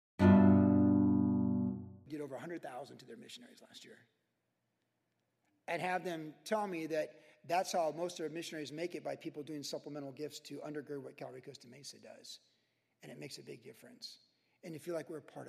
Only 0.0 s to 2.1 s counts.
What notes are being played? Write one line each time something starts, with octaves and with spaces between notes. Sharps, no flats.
G2 B2 D4 F4 E5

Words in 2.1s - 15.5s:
did over 100,000 to their missionaries last year. And have them tell me that that's how most of our missionaries make it by people doing supplemental gifts to undergird what Calvary Costa Mesa does. And it makes a big difference. And you feel like we're a part